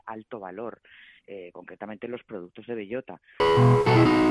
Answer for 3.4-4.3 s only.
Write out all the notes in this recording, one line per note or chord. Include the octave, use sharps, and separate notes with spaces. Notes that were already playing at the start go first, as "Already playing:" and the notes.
Already playing: G#4 B4
B2
B2 F#4 A4
E4 G#4
D#4 F#4